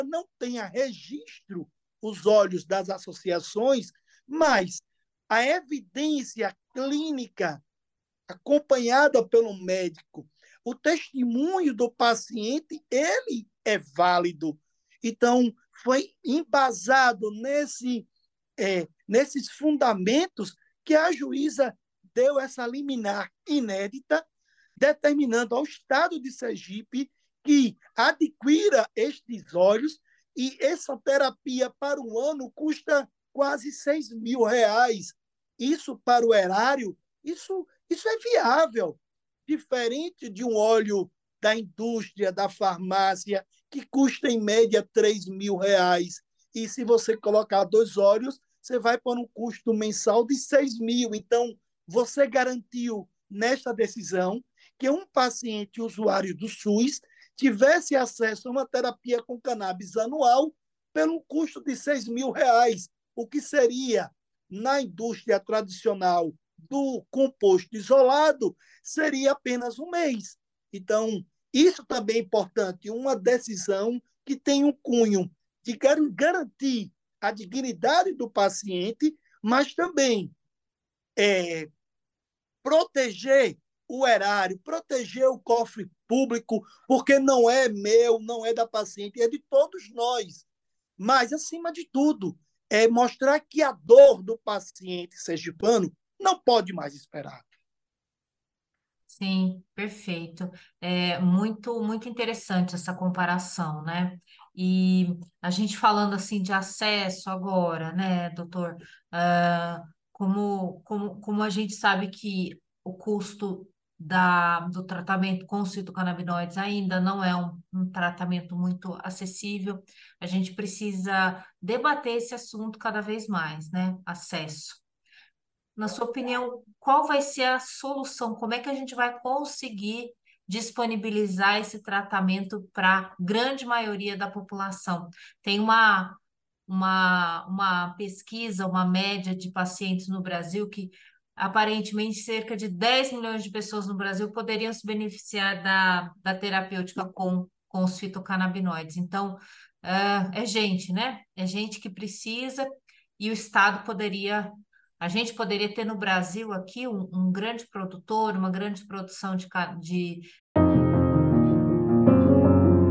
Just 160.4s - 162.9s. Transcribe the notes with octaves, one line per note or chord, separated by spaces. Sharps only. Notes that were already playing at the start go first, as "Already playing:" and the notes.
F2 D#4
C3
F2
D#3
A#2
F3
F3
A#2
F#2 C4
C#3 C#4
F#2
F3